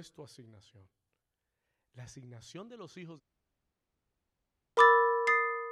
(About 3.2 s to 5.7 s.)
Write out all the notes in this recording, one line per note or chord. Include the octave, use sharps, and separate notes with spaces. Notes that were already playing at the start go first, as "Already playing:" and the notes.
A#4 B5 D6 E6 A6
D#6 A6 C7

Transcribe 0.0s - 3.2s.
es tu asignación. La asignación de los hijos